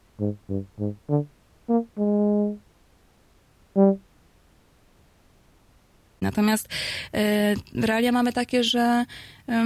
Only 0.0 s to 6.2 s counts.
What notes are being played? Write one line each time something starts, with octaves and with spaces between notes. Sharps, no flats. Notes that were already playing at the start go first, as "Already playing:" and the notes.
G#2
G2
G#2
D3
A#3
G#3
G3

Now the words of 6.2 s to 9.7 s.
Natomiast y, realia mamy takie, że